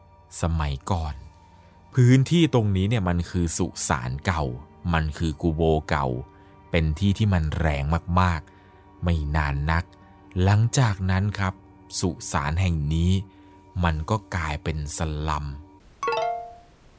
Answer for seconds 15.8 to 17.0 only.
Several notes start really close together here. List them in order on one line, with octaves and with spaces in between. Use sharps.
C#6 A#4 A5 E5 F5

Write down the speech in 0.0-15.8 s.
สมัยก่อนพื้นที่ตรงนี้เนี่ยมันคือสุสานเก่ามันคือกูโบเก่าเป็นที่ที่มันแรงมากๆ ไม่นานนักหลังจากนั้นครับสุสานแห่งนี้มันก็กลายเป็นสลัม